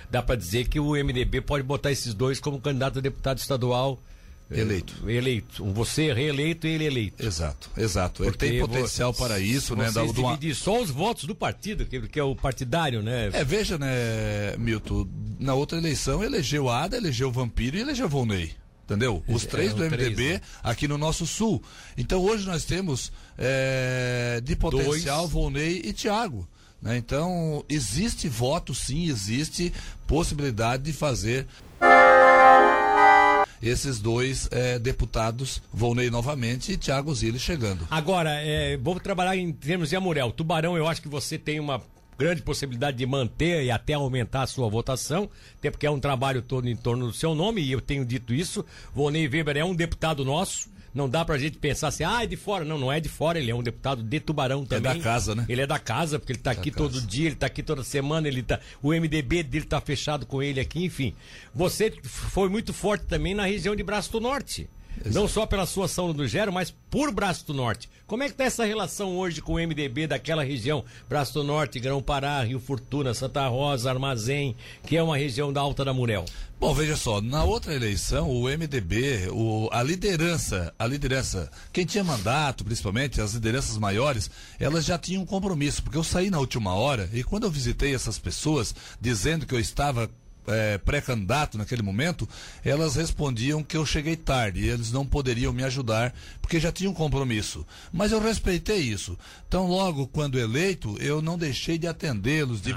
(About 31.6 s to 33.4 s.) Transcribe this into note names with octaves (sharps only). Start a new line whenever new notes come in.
C4 F4 G#4 D5 F5
C5 D#5
D5 F5
D#5 G5
D4 G#4
G5 B5